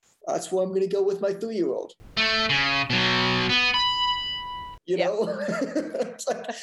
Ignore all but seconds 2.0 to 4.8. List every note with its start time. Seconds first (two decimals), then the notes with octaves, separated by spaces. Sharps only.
2.17 A3
2.50 C#3
2.90 B2 F#3
3.49 B3
3.74 B5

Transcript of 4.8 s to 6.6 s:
You yep. know, like